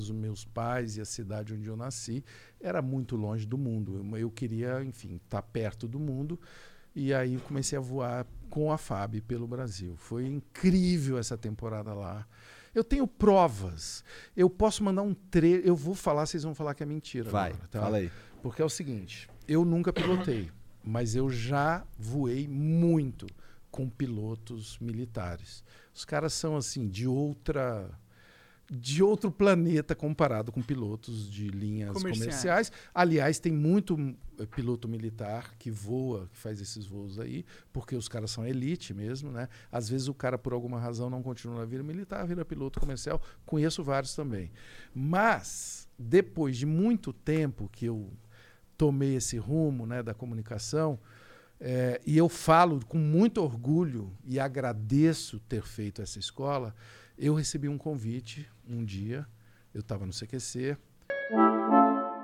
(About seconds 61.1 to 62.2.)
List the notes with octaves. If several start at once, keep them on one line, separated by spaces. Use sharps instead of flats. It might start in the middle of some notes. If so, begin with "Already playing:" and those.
Already playing: C#5
A3 E4 G4
A3 C#4 F4 A4